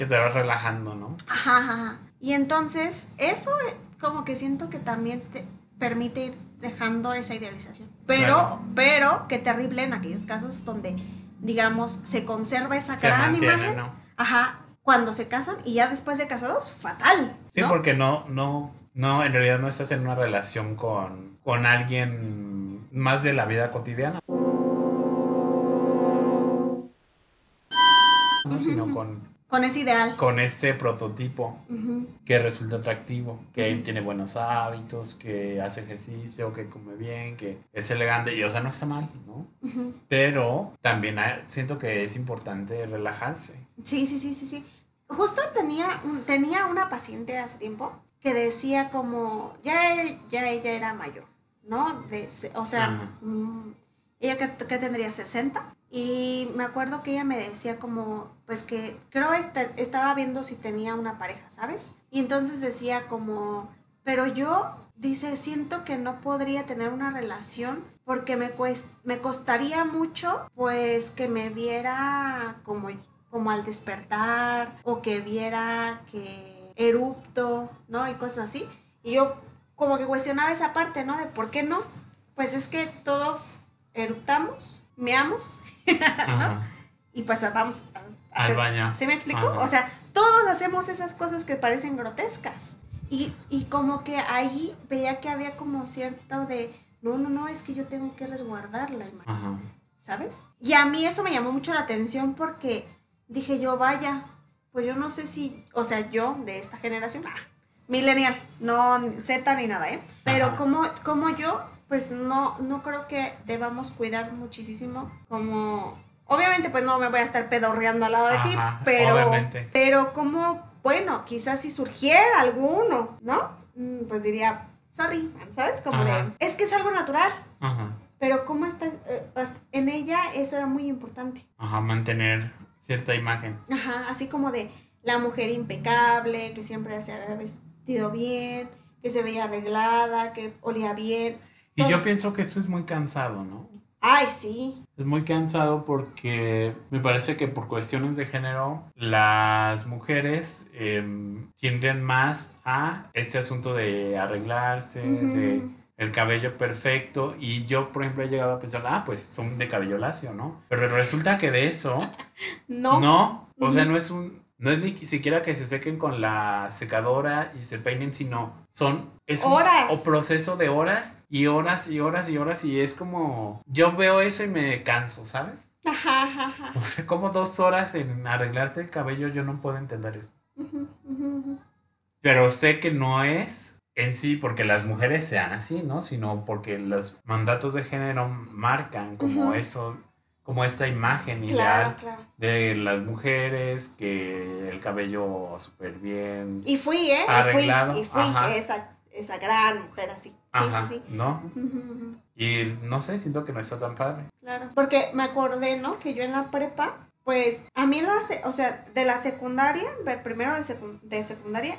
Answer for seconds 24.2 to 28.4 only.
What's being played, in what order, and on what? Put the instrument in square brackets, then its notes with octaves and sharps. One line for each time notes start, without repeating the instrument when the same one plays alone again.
[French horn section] B2 D3 F3 B3 C4
[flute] B5 [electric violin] G6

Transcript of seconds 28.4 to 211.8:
¿no? Sino con, Con ese ideal. con este prototipo que resulta atractivo, que Ujú. tiene buenos hábitos, que hace ejercicio, que come bien, que es elegante, y o sea, no está mal, ¿no? Pero también siento que es importante relajarse. Sí, sí, sí, sí, sí. Justo tenía, un- tenía una paciente hace tiempo que decía como, ya, ya ella era mayor, ¿no? De, o sea, mm, ella que, que tendría 60 y me acuerdo que ella me decía como, pues que creo este, estaba viendo si tenía una pareja, ¿sabes? Y entonces decía como, pero yo, dice, siento que no podría tener una relación porque me, cuest- me costaría mucho, pues que me viera como, como al despertar o que viera que erupto, ¿no? Y cosas así. Y yo como que cuestionaba esa parte, ¿no? De por qué no. Pues es que todos eruptamos, meamos Ajá. y pues vamos a, a Al hacer- baño. ¿Sí me explico? Ajá. O sea, todos hacemos esas cosas que parecen grotescas. Y, y como que ahí veía que había como cierto de, no, no, no, es que yo tengo que resguardar la imagen. Ajá. ¿sabes? Y a mí eso me llamó mucho la atención porque dije yo, vaya, pues yo no sé si, o sea, yo de esta generación, ah, millennial, no Z ni nada, ¿eh? Pero como, como yo, pues no, no creo que debamos cuidar muchísimo como... Obviamente, pues no me voy a estar pedorreando al lado de ti, pero, pero como, bueno, quizás si surgiera alguno, ¿no? Mm, pues diría, sorry, ¿sabes? Como de, es que es algo natural. Ajá. Pero cómo estás, eh, en ella eso era muy importante. Ajá, mantener cierta imagen. Ajá, así como de la mujer impecable, que siempre se había vestido bien, que se veía arreglada, que olía bien. Y yo pienso que esto es muy cansado, ¿no? Ay, sí. Es muy cansado porque me parece que por cuestiones de género las mujeres eh, tienden más a este asunto de arreglarse, de el cabello perfecto y yo por ejemplo he llegado a pensar, ah, pues son de cabello lacio, ¿no? Pero resulta que de eso no. No, o sea, no es un no es ni siquiera que se sequen con la secadora y se peinen, sino son es horas. un proceso de horas y horas y horas y horas y es como yo veo eso y me canso, ¿sabes? Ajá, ajá, O sea, como dos horas en arreglarte el cabello, yo no puedo entender eso. Pero sé que no es en sí porque las mujeres sean así, ¿no? Sino porque los mandatos de género marcan como eso, como esta imagen ideal de las mujeres, que el cabello súper bien. Y fui, ¿eh? Y fui, y fui esa, esa, gran mujer así. Sí, sí, sí. ¿No? Y no sé, siento que no está tan padre. Claro. Porque me acordé, ¿no? Que yo en la prepa pues a mí, la, o sea, de la secundaria, primero de, secundaria